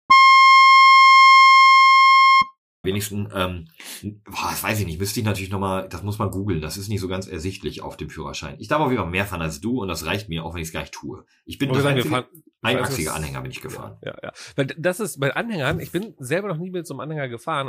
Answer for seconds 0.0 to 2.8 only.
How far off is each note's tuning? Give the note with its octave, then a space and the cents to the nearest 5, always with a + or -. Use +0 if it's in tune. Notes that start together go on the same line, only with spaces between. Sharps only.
C6 +35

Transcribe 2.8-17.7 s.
wenigsten, ähm, boah, das weiß ich nicht, müsste ich natürlich nochmal, das muss man googeln, das ist nicht so ganz ersichtlich auf dem Führerschein. Ich darf auf jeden Fall mehr fahren als du und das reicht mir, auch wenn ich es gar nicht tue. Ich bin wir fahren, einachsiger Anhänger bin ich gefahren. Ja, ja, ja. Weil das ist bei Anhängern, ich bin selber noch nie mit so einem Anhänger gefahren,